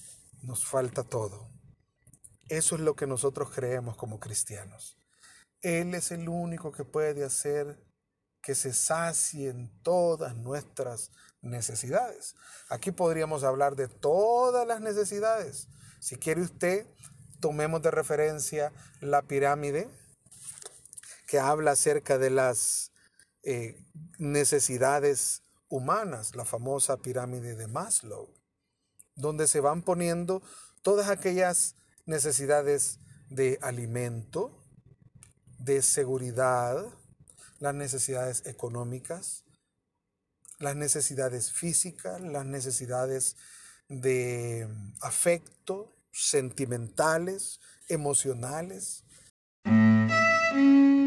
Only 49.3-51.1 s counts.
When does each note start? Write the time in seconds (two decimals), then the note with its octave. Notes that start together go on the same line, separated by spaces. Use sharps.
49.66 A2
50.12 E5
50.55 C#4